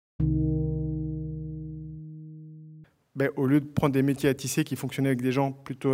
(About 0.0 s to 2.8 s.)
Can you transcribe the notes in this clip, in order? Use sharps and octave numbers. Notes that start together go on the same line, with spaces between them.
C2 D#3